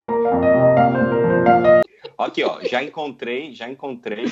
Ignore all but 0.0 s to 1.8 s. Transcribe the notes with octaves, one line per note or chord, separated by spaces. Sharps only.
A#3 A#5
F5
F2
D#5
C3
D#5
A#2 F5
C5
A#2
A#4
F3
C5
A#2 F5
D#5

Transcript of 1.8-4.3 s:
aqui ó, já encontrei, já encontrei